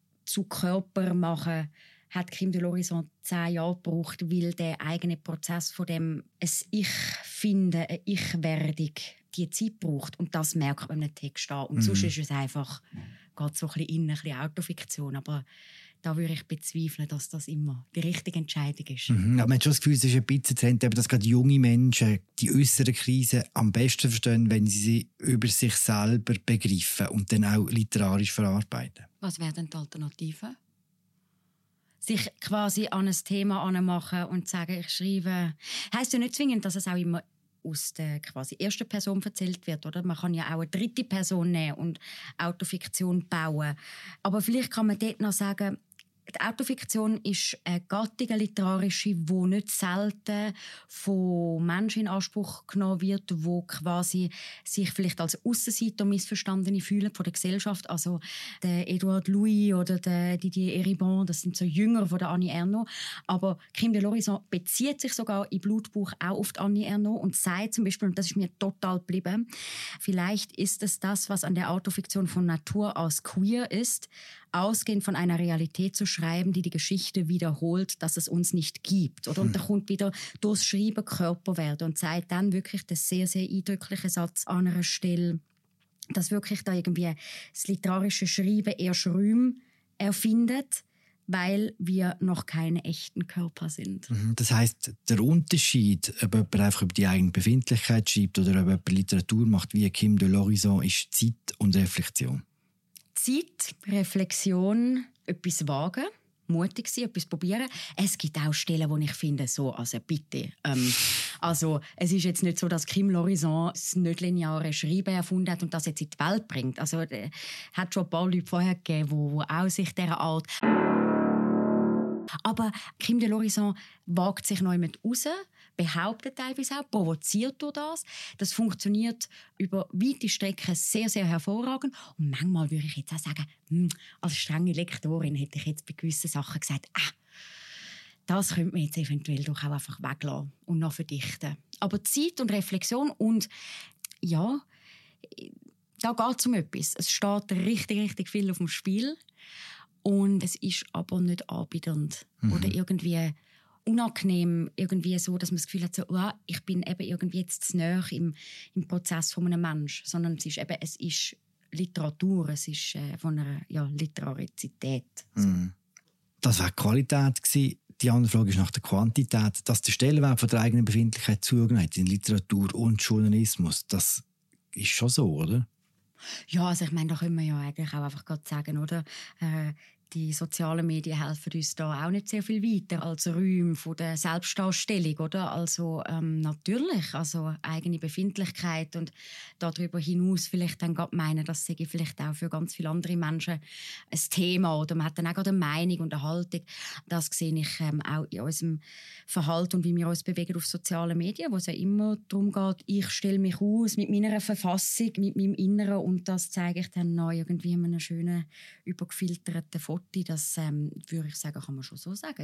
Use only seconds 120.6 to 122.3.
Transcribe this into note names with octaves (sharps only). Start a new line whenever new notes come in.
A2 D3 E3 F#3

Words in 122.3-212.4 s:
Aber Kim de Lorison wagt sich neu mit raus, behauptet teilweise auch, provoziert durch das. Das funktioniert über weite Strecken sehr, sehr hervorragend. Und manchmal würde ich jetzt auch sagen, hm, als strenge Lektorin hätte ich jetzt bei gewissen Sachen gesagt, ah, das könnte man jetzt eventuell doch auch einfach weglassen und noch verdichten. Aber Zeit und Reflexion und ja, da geht es um etwas. Es steht richtig, richtig viel auf dem Spiel und es ist aber nicht anbietend mhm. oder irgendwie unangenehm, irgendwie so, dass man das Gefühl hat, so, oh, ich bin eben irgendwie jetzt zu nahe im, im Prozess von einem Menschen, sondern es ist eben, es ist Literatur, es ist äh, von einer ja, Literarizität. So. Mhm. Das war Qualität gewesen. Die andere Frage ist nach der Quantität. Dass der Stellenwert von der eigenen Befindlichkeit zugenommen hat in Literatur und Journalismus, das ist schon so, oder? Ja, also ich meine, da können wir ja eigentlich auch einfach gerade sagen, oder? Äh, die sozialen Medien helfen uns da auch nicht sehr viel weiter als Räume von der Selbstdarstellung, oder? Also ähm, natürlich, also eigene Befindlichkeit und darüber hinaus vielleicht dann gerade meinen, das sei vielleicht auch für ganz viele andere Menschen ein Thema oder man hat dann auch gerade eine Meinung und eine Haltung. Das sehe ich ähm, auch in unserem Verhalten und wie wir uns bewegen auf sozialen Medien, wo es ja immer darum geht, ich stelle mich aus mit meiner Verfassung, mit meinem Inneren und das zeige ich dann neu irgendwie in einem schönen, übergefilterten Foto Foto, das ähm, würde ich sagen, kann man schon so sagen.